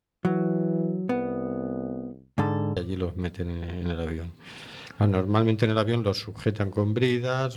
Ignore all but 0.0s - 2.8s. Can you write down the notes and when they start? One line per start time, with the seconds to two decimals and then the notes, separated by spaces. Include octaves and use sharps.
0.25 E3 F#3
1.09 C2 B3
2.38 G#2 D3 A4